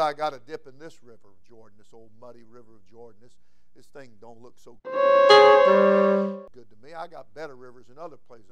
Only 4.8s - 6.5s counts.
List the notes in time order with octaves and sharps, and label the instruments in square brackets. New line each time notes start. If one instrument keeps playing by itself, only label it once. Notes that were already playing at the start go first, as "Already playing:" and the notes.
[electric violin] C5 C#5
[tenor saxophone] G#4
G3